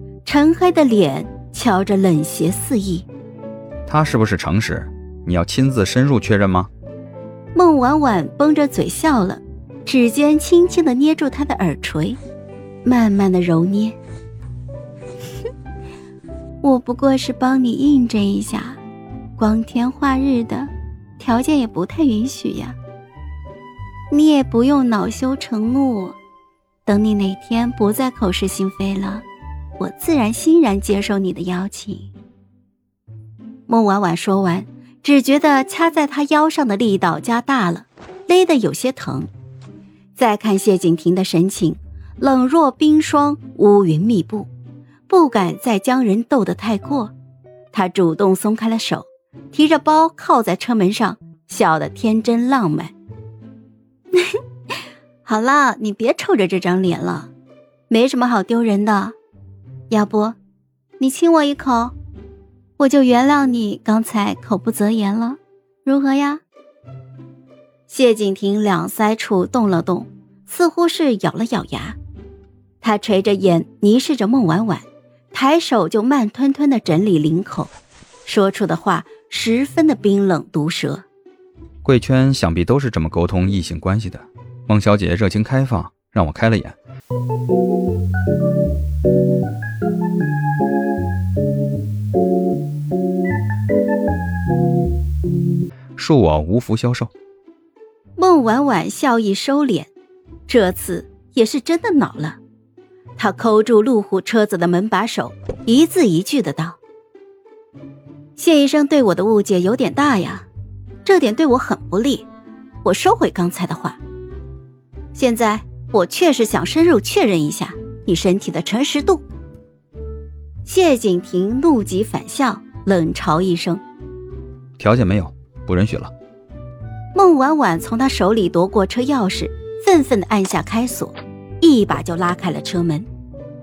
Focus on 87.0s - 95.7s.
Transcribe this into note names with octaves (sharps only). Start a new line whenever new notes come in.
B2 B4
A4
F#3 B3 F4 A4
G#4
F#2 A4
F#5
C#3 F3 G#3 D4
D5
D2
C#3 F#3 B3 D4
A2 F#5
G#5
F3 G#3 F5
A5
D3 G#5
G#3 C#4 F4
F#2
C#3 G#3 D4
G#2
F#3 A3 C#4 F4
D3
F#3 C#4 F4
B5
G#2 A5
A5
G#3 B3 D4 B5
A5
F2 G#5
C#3 F3 B3 F4
D2
C#3 F3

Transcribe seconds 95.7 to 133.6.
恕我无福消受。孟婉婉笑意收敛，这次。也是真的恼了，他抠住路虎车子的门把手，一字一句的道：“谢医生对我的误解有点大呀，这点对我很不利，我收回刚才的话。现在我确实想深入确认一下你身体的诚实度。”谢景亭怒极反笑，冷嘲一声：“条件没有，不允许了。”孟婉婉从他手里夺过车钥匙。愤愤地按下开锁，一把就拉开了车门。